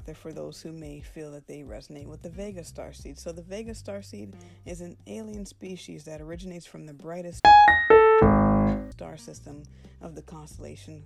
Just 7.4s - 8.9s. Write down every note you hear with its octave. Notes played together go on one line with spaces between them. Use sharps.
G#5
A#6
A4
G#1